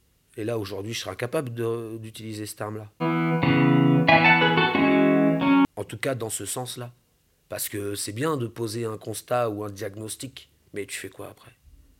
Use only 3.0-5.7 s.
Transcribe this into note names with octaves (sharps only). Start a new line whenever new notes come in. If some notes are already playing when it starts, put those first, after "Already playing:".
Already playing: E3 B3
C#3 E3 B3
E3 B3 E5 G#5
F#5 A5
G#4 B4
F#4 A4
E3 G#3 C#4 F#4
F#3 C#4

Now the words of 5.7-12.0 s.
En tout cas, dans ce sens-là. Parce que c'est bien de poser un constat ou un diagnostic. Mais tu fais quoi après?